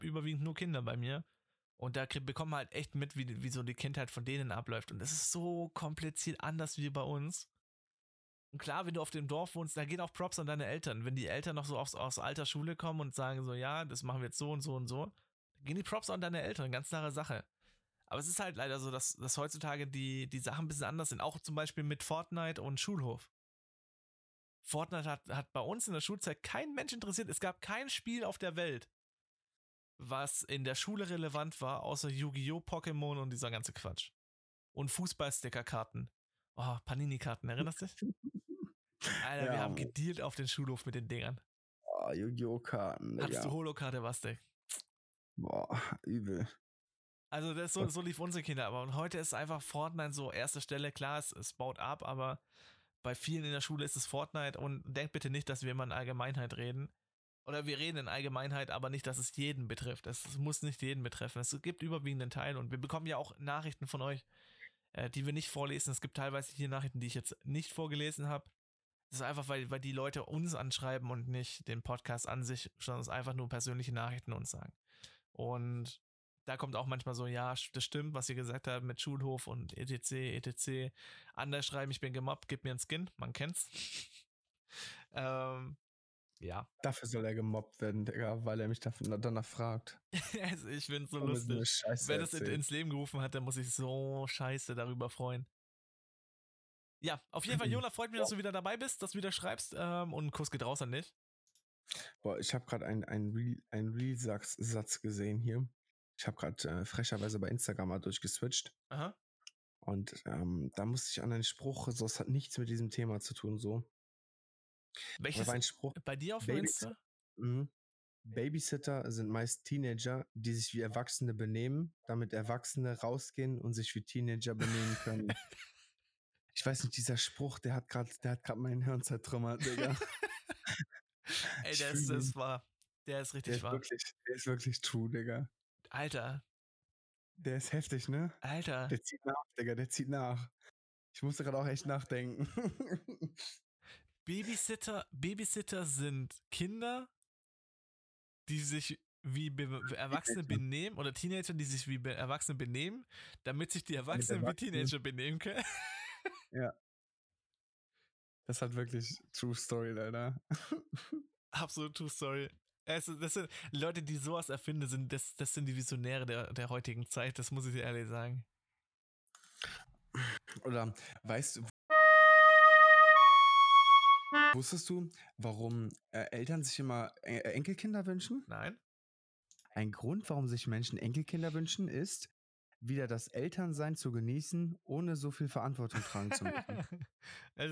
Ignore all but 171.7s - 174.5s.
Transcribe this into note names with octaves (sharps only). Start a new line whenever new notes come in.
D#5
C#6
D4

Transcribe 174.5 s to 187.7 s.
wusstest du, warum äh, Eltern sich immer äh, Enkelkinder wünschen? Nein? Ein Grund, warum sich Menschen Enkelkinder wünschen, ist, wieder das Elternsein zu genießen, ohne so viel Verantwortung tragen zu müssen. Es